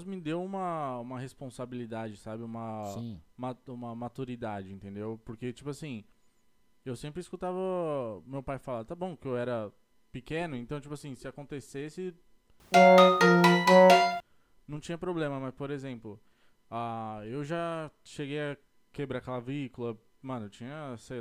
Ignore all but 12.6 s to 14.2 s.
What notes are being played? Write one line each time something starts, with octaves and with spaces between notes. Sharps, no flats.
F#3 F5
D#6
F3 A#4
B5
F#3 B5
F5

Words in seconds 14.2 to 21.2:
não tinha problema, mas, por exemplo, ah, eu já cheguei a quebrar clavícula, mano, eu tinha, sei